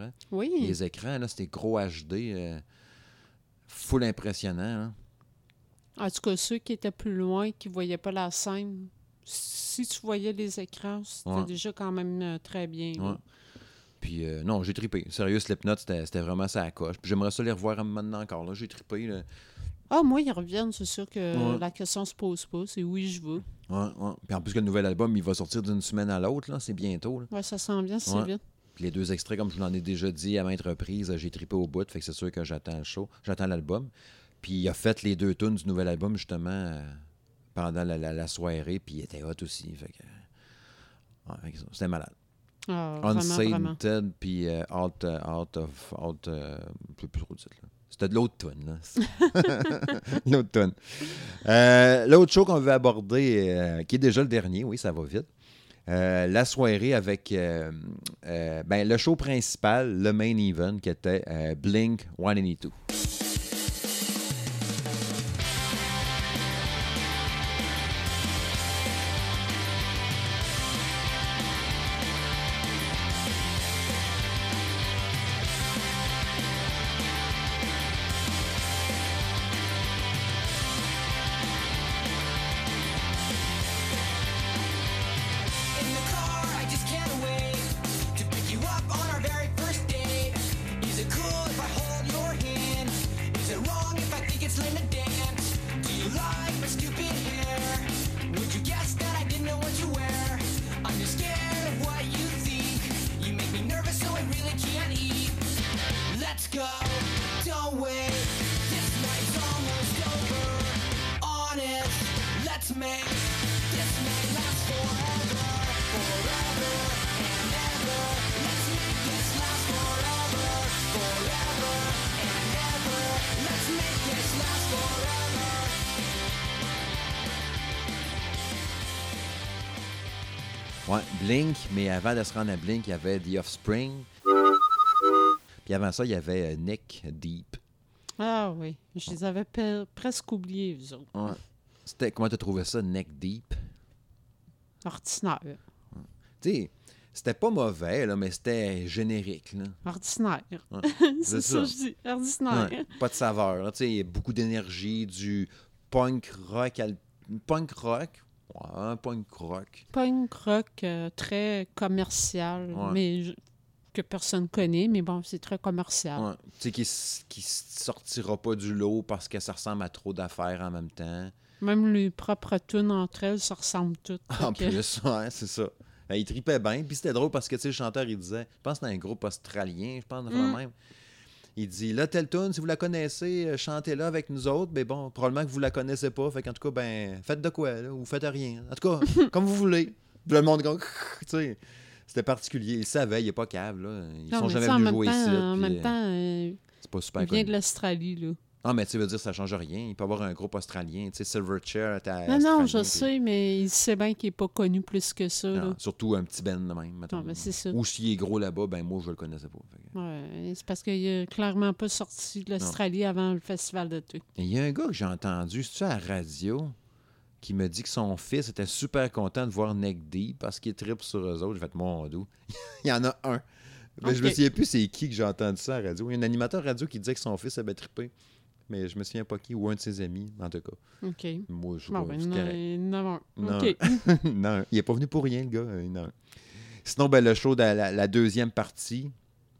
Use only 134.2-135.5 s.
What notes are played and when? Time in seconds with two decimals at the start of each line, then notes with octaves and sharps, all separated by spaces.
134.25 D4 G4 B4 D#6
134.33 E6
134.42 D#6
134.50 E6
134.59 D#6
134.68 E6
134.77 D#6
134.85 E6
134.94 D#6
135.01 D#4 G4 B4 E6
135.12 D#6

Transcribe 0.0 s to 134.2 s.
Hein? Oui. Les écrans, là, c'était gros HD, euh, full impressionnant. hein. En tout cas, ceux qui étaient plus loin, qui ne voyaient pas la scène, si tu voyais les écrans, c'était Ouais. déjà quand même euh, très bien. Ouais. Puis euh, non, j'ai trippé. Sérieux, Slipknot, c'était c'était vraiment ça à coche. J'aimerais ça les revoir maintenant encore. là. J'ai trippé. Là. Ah, moi, ils reviennent, c'est sûr que Ouais. la question se pose pas. C'est oui, je veux. Ouais, ouais. Puis en plus que le nouvel album, il va sortir d'une semaine à l'autre. là. C'est bientôt. là. Ouais, ça sent bien, c'est vite. Les deux extraits, comme je vous l'en ai déjà dit à maintes reprises, j'ai trippé au bout. Fait que c'est sûr que j'attends le show. J'attends l'album. Puis il a fait les deux tunes du nouvel album, justement, euh, pendant la, la- la soirée, puis il était hot aussi. Fait que, ouais, c'était malade. Ah, vraiment, vraiment. Unsainted, puis euh, Out, euh, out of. Out, euh, sais plus trop le titre, là. C'était de l'autre tune, là. l'autre tune. Euh, l'autre show qu'on veut aborder, euh, qui est déjà le dernier, oui, ça va vite. Euh, la soirée avec euh, euh, ben, le show principal, le main event, qui était Blink 182. Avant de se rendre à Blink, il y avait The Offspring.